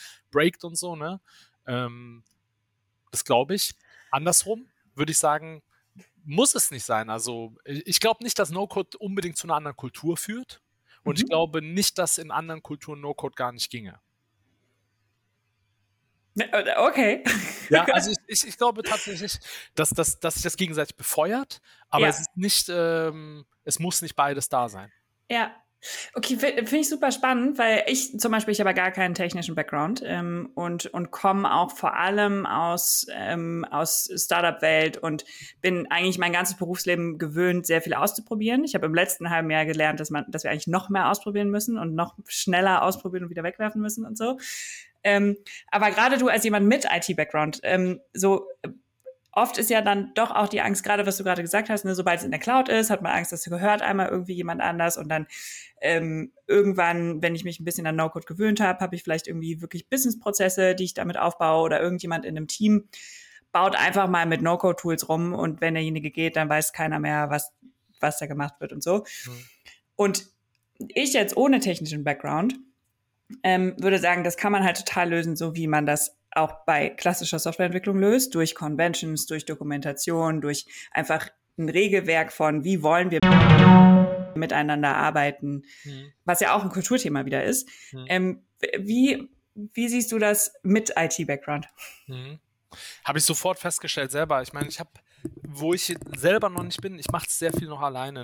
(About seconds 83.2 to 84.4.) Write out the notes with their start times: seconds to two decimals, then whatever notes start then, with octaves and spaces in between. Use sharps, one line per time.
83.23 F#3
83.31 E3
83.40 A#2
83.49 D#3
83.58 F#3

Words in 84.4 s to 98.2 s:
miteinander arbeiten, mhm. was ja auch ein Kulturthema wieder ist. Mhm. Ähm, wie, wie siehst du das mit IT-Background? Mhm. Habe ich sofort festgestellt selber. Ich meine, ich habe wo ich selber noch nicht bin, ich mache sehr viel noch alleine.